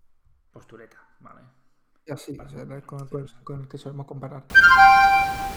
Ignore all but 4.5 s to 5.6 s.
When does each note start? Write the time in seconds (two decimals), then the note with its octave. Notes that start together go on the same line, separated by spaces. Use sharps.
4.55 G6
4.63 F6
4.70 C6
4.77 G5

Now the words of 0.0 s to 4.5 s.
postureta, ¿vale? Así, o sea, con, con- con el que solemos comparar.